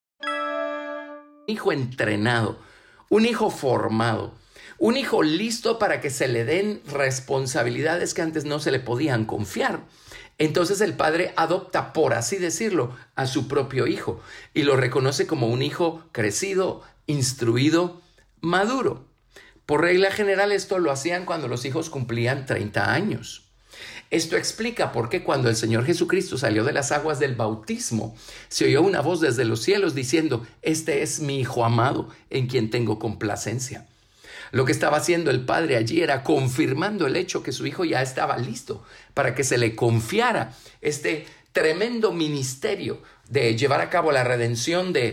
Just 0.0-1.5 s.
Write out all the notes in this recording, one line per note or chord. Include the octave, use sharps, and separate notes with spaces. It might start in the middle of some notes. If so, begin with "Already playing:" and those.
D4 E5 G#6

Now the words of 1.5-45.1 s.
hijo entrenado, un hijo formado, un hijo listo para que se le den responsabilidades que antes no se le podían confiar. Entonces el padre adopta, por así decirlo, a su propio hijo y lo reconoce como un hijo crecido, instruido, maduro. Por regla general esto lo hacían cuando los hijos cumplían 30 años. Esto explica por qué cuando el Señor Jesucristo salió de las aguas del bautismo, se oyó una voz desde los cielos diciendo, Este es mi Hijo amado, en quien tengo complacencia. Lo que estaba haciendo el Padre allí era confirmando el hecho que su Hijo ya estaba listo para que se le confiara este tremendo ministerio de llevar a cabo la redención de